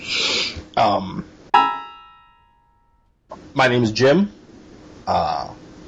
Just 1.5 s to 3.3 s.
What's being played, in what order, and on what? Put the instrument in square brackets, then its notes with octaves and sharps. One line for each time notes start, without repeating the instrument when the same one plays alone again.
[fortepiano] G#5 A#5 B5 E6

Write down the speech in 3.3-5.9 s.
my name is Jim. Uh,